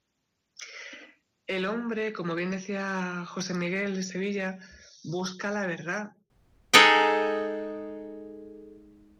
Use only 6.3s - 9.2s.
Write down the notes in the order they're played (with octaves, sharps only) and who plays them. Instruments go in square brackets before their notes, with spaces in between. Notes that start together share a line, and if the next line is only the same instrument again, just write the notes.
[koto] G#3 D#4 G#4 A4 F#5 G5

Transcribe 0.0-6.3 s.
El hombre, como bien decía José Miguel de Sevilla, busca la verdad,